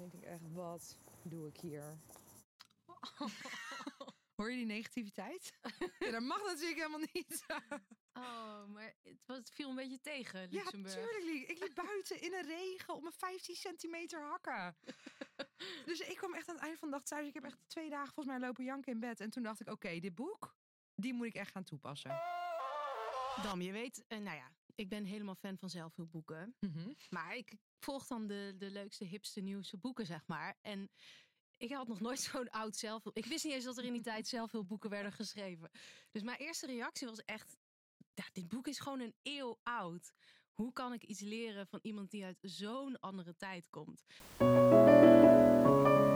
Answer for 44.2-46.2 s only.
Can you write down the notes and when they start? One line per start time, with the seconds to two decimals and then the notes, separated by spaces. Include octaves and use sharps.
44.40 B2 C#5
44.56 C#5
44.71 G#3 E4 E5
44.86 D4 D5
45.03 B3 E4 E5
45.23 E4 E5
45.33 G#3
45.65 C#3 C#5 C#6
45.85 D5 D6
45.96 G#3